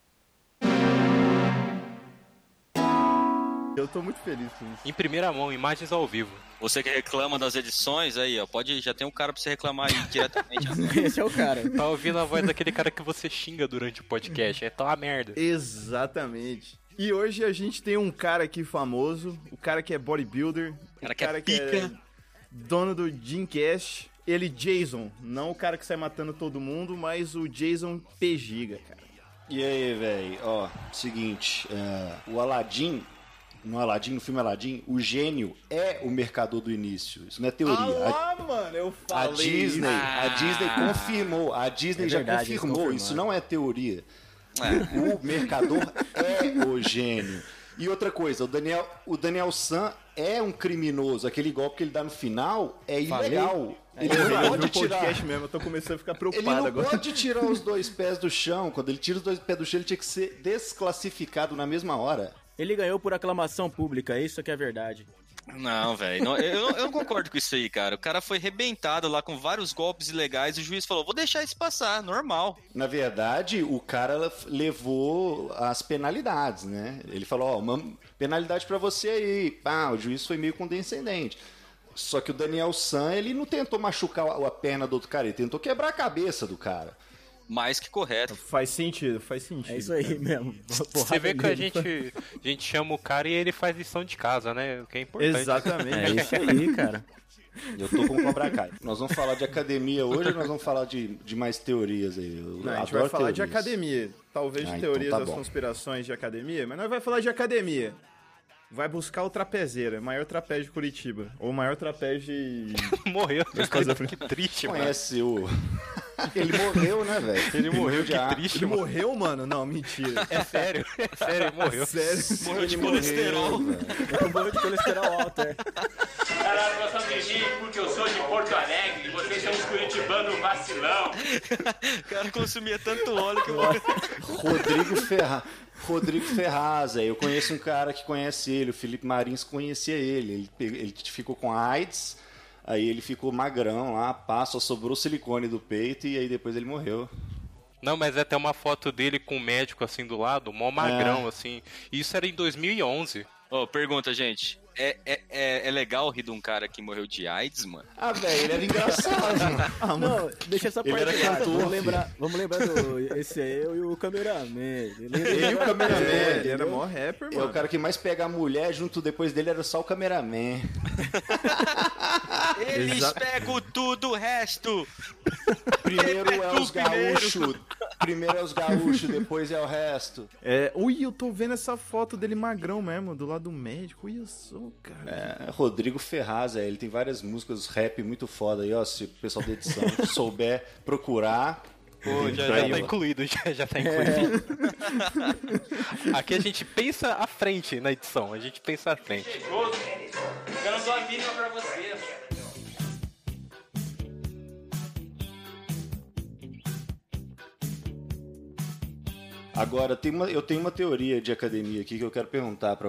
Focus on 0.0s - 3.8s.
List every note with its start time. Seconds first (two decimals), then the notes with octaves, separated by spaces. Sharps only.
0.61 C3 F#3 G3 A#3 C4
2.75 B3 C#4 E4